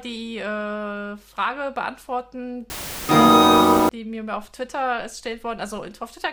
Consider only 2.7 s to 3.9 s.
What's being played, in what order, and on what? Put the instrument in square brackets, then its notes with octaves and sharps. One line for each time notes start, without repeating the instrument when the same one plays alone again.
[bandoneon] F#2 G3 B3 [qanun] D#3 A#3 [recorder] D#6